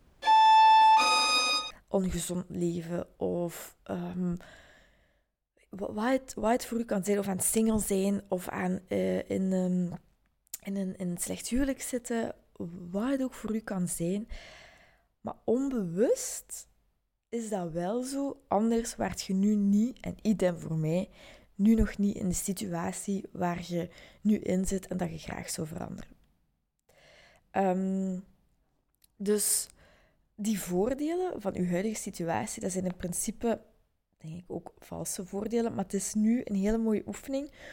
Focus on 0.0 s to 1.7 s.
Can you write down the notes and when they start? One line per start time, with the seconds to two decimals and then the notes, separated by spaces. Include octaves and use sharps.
0.23 A5
0.98 D#6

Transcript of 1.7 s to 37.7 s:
ongezond leven of um, wat, het, wat het voor u kan zijn, of aan single zijn of aan in, um, in, een, in slecht huwelijk zitten, wat het ook voor u kan zijn. Maar onbewust is dat wel zo, anders waart je nu niet, en idem voor mij, nu nog niet in de situatie waar je nu in zit en dat je graag zou veranderen. Um, dus die voordelen van uw huidige situatie, dat zijn in principe, denk ik, ook valse voordelen. Maar het is nu een hele mooie oefening.